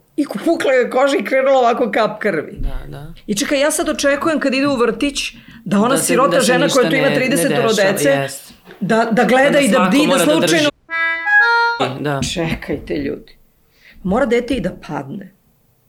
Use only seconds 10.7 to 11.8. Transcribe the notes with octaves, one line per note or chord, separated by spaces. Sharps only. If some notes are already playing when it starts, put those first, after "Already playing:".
E4
G#5
A#4